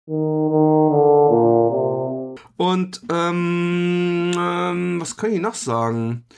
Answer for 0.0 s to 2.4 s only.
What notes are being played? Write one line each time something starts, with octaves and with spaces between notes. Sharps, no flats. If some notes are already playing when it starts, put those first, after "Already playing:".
D#3
D#3
D3
A#2
C3